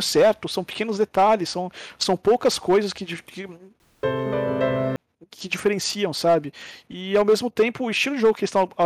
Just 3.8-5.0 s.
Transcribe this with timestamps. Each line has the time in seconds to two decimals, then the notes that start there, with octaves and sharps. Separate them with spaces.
4.03 C3 A4 C5
4.26 G#3
4.32 B4 D5
4.47 C3
4.61 C5 E5
4.68 C3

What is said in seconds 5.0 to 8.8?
que diferenciam, sabe? E ao mesmo tempo, o estilo de jogo que eles estão